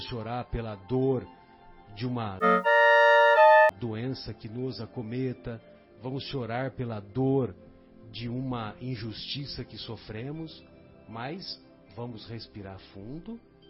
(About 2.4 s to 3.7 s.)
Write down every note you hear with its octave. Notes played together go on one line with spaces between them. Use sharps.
F#3 A#3 A4 D#5 F5
A#4 D5 A#5
D#5 A5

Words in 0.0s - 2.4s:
chorar pela dor de uma